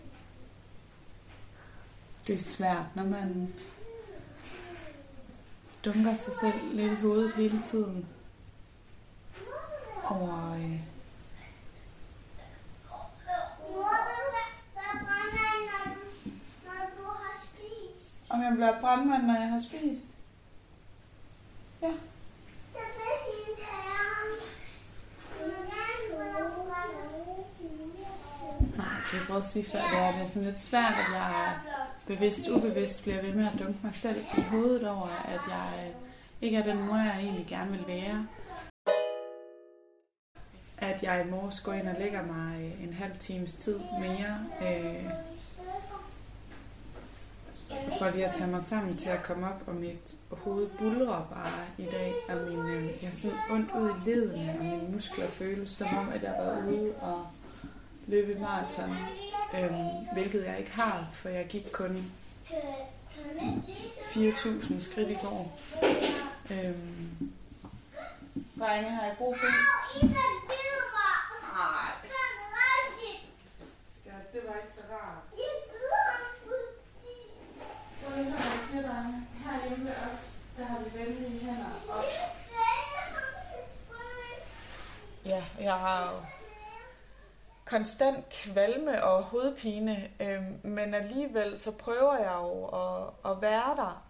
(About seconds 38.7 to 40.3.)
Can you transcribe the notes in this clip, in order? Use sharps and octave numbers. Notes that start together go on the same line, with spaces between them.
F4 G#4 B4 D5 D#5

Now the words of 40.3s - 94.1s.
At jeg i morges går ind og lægger mig øh, en halv times tid mere, øh, for lige at tage mig sammen til at komme op, og mit hoved bulrer bare i dag, og min, øh, jeg er sådan ondt ud i ledene, og mine muskler føles som om, at jeg har været ude og løbe maraton, øhm, hvilket jeg ikke har, for jeg gik kun 4.000 skridt i går. Øhm, drenge, har jeg brug for. Nej, Det rigtigt. skat, det var ikke så rart. Prøv lige at herhjemme ved os, der har vi venlige hænder, spøg. Ja, jeg har konstant kvalme og hovedpine, øhm, men alligevel så prøver jeg jo at, at være der,